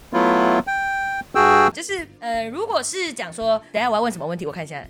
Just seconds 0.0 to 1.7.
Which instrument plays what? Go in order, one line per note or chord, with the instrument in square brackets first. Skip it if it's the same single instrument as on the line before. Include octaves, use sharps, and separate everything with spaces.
[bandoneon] F#3 A3 B3 E4 F4
G5
G2 F#4 G#4 G5 E6